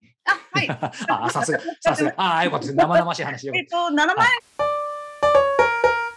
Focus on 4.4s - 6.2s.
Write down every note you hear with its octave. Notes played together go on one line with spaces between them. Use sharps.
D5
D5
C#5
A#4
A#4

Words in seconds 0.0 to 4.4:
あ、はい。あ、さすが、さすが。ああ、よかったです。生々しい話えっと、7万円ぐらい